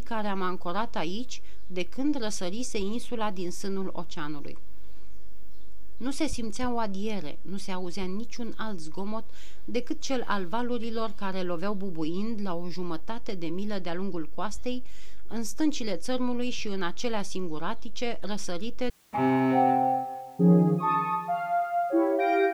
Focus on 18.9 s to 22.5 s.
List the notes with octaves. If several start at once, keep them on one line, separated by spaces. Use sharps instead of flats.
C3 G#5
C5 F#5 G5
D#3 F3 C#4 G#4
A5 C#6 D#6
F5
E4 G4 C#5
G4 F5 G6 A#6 D7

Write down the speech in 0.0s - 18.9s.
care am ancorat aici de când răsărise insula din sânul oceanului. Nu se simțea o adiere, nu se auzea niciun alt zgomot decât cel al valurilor care loveau bubuind la o jumătate de milă de-a lungul coastei, în stâncile țărmului și în acelea singuratice răsărite